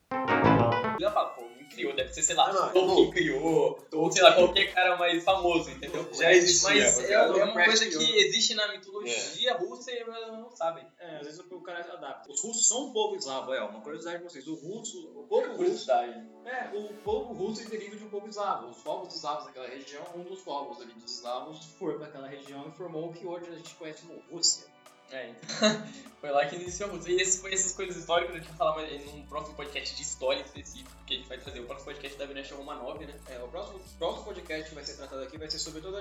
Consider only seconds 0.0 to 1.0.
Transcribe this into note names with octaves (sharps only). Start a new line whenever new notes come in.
C4 A4
A#3 C#4 D#4 F#4 A#4
A1 C#4 E4 B4 C5 A5
A#2
B4
A3